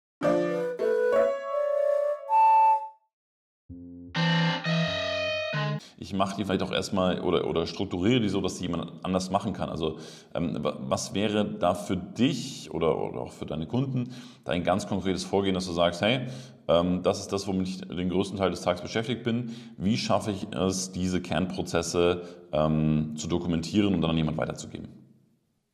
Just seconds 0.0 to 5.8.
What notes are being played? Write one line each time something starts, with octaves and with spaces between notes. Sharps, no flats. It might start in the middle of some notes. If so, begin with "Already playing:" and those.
D3 F3 D5
B4
A3 B4
C#5 E5
D5
A5
F2
E3 C4 D4
E3 D#5 E5
F#2
D3 G#3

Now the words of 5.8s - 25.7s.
ich mache die vielleicht auch erstmal oder, oder strukturiere die so, dass die jemand anders machen kann? Also ähm, was wäre da für dich oder, oder auch für deine Kunden dein ganz konkretes Vorgehen, dass du sagst, hey, ähm, das ist das, womit ich den größten Teil des Tages beschäftigt bin. Wie schaffe ich es, diese Kernprozesse ähm, zu dokumentieren und dann an jemand weiterzugeben?